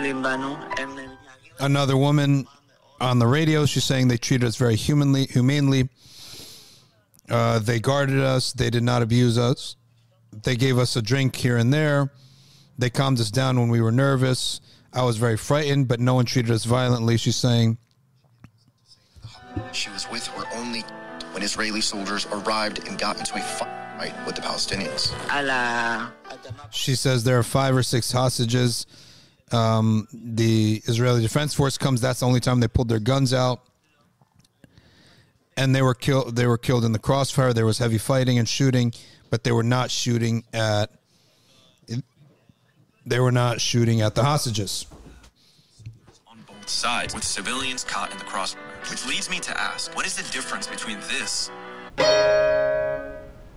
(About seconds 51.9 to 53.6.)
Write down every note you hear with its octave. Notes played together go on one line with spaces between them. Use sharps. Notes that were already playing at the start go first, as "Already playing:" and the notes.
C#3 B4 D#5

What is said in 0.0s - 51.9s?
Another woman on the radio, she's saying they treated us very humanly. Humanely, uh, they guarded us. They did not abuse us. They gave us a drink here and there. They calmed us down when we were nervous. I was very frightened, but no one treated us violently. She's saying, she was with her only when Israeli soldiers arrived and got into a fight with the Palestinians. ala She says there are five or six hostages. Um, the Israeli Defense Force comes. That's the only time they pulled their guns out, and they were killed. They were killed in the crossfire. There was heavy fighting and shooting, but they were not shooting at. They were not shooting at the hostages. on both sides, with civilians caught in the crossfire. Which leads me to ask, what is the difference between this